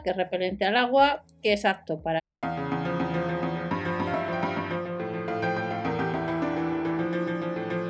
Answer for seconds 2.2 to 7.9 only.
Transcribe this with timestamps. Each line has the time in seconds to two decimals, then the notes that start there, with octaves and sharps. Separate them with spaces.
2.43 E2 F5
2.57 C#3
2.72 E2
2.85 F3
3.00 E2
3.14 F3
3.29 F3
3.43 E2
3.57 F3
3.71 G2
3.85 F3
4.00 G2
4.07 F5
4.13 G2 E5
4.28 F3 G5
4.43 G2
4.57 G2
4.71 F3
4.85 F3
5.00 A2
5.14 F3
5.28 A2 F5
5.42 F3 G5
5.56 A2 G5
5.71 A2 F5
5.85 E2 A#4
5.99 E2 G4
6.13 E2 E4
6.28 E3 E4
6.42 E3 D4
6.56 E3
6.71 E3
6.85 E3
6.99 F3
7.13 F3
7.27 F3
7.42 F3
7.56 A2
7.70 F3